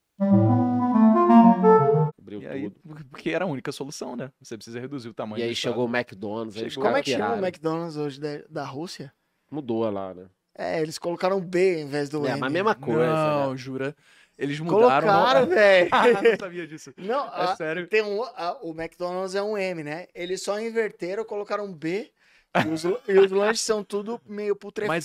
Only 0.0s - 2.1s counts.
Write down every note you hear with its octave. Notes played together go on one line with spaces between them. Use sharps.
G3
A2
B3
B3
A3
F4
A#3
F#3
A4
C#3
D#3